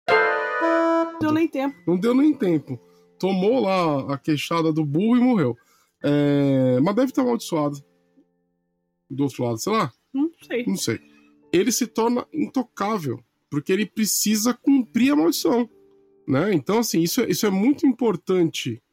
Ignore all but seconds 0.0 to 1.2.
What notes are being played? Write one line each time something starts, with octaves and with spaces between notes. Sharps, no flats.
A4 B4 C5 D5 D#5 F5
E4